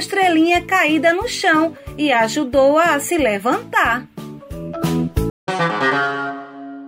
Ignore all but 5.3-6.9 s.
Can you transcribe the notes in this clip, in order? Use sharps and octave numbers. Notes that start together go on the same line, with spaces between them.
F#3
E3
G#2
C3
C#3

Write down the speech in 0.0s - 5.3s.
estrelinha caída no chão e ajudou-a a se levantar.